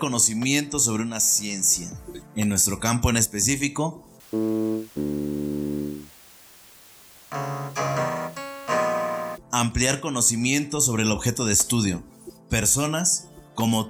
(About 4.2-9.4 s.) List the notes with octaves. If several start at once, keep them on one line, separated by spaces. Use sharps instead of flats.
A2
D2
D2 C#3
C#2 G2 C#3 G#4 D6
E2 D#3 G3
C#4
A#2 D#3 F3 G3 G#3 B3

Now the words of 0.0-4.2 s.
conocimiento sobre una ciencia. En nuestro campo en específico,